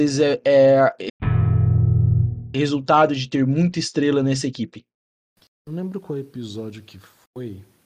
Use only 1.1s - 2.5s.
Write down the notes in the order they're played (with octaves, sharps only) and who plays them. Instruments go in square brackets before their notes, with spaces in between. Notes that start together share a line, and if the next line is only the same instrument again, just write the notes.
[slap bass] D#1 F#2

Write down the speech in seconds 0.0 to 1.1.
vezes, é, é